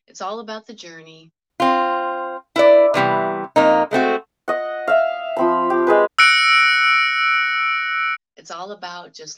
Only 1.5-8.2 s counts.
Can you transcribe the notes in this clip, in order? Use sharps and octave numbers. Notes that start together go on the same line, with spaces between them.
C4 F4
E4 B4 D5
C3 E3 G3 B3
F2 A#3 D#4
G#3 A3 C4 F#4
D#5 F#5
E5 F5
F3 C4 B5
G4
G#3 G#4 B4
E6 F#6 A#6 C#7 D7